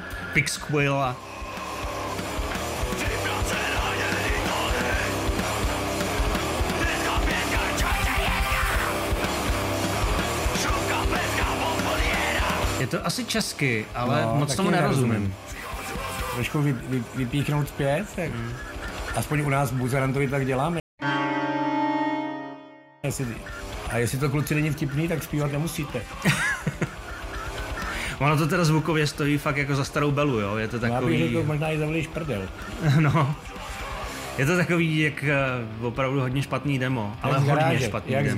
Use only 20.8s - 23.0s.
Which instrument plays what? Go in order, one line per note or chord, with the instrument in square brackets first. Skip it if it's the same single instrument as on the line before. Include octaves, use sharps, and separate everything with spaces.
[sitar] C#3 G3 [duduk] D4 [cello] D#4